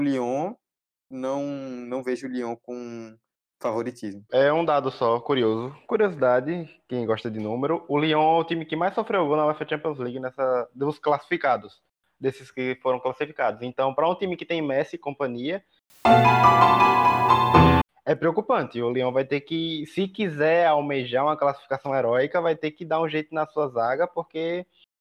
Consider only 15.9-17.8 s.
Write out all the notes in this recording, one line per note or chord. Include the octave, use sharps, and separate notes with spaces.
B2 A3 F5 A5
G#5 B5
B5 D6
A5 C6
G#5 B5
G#5 B5
A5 C6
E2 C3 E3 B3 A5 C6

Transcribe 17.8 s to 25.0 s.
é preocupante. O Leão vai ter que, se quiser almejar uma classificação heróica, vai ter que dar um jeito na sua zaga, porque